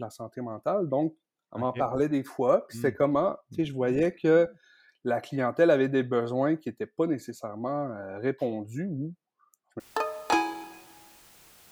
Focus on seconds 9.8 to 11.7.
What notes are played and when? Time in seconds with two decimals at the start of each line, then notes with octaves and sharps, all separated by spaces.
9.96 A4 D#5
10.30 F#3 E4 G#4 G#5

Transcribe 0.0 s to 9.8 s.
la santé mentale. Donc, on m'en parlait des fois. Puis c'est mmh. comment, tu sais, je voyais que la clientèle avait des besoins qui n'étaient pas nécessairement euh, répondus ou je